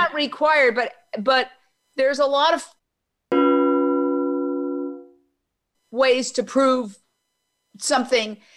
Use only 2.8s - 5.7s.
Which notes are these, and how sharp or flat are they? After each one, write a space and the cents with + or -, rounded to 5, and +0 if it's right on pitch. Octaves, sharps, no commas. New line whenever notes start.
C#4 +30 F4 +30 B4 -15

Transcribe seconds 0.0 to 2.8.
not required, but but there's a lot of